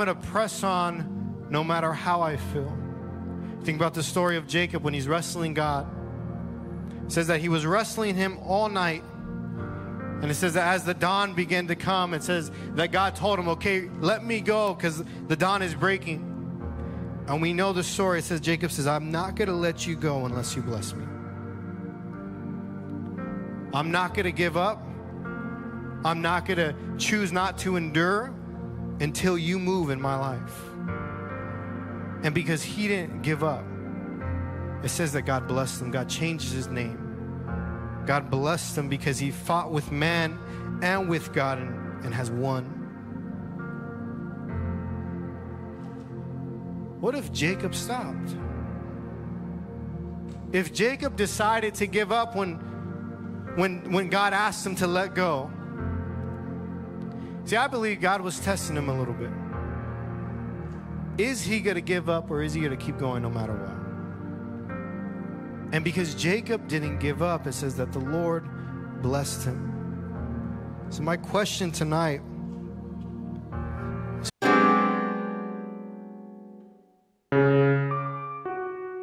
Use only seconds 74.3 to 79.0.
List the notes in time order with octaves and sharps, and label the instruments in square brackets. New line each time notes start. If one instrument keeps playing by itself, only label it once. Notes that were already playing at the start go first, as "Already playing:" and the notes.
[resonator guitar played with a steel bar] F#3 G#3 B3 C4 D4 G4
[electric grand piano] C#3
D6
F#4